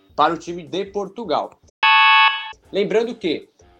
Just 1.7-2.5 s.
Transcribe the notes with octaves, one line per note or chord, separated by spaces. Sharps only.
A5 C#6 D#6 E6 F#6 G#6